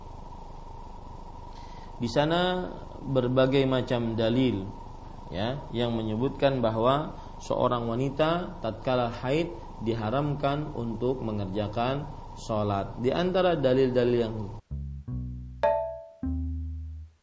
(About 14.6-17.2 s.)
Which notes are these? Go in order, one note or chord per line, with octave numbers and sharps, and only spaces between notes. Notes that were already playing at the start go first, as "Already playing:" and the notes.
C#2
B1 B2
D5 E5 A5
D#2 C4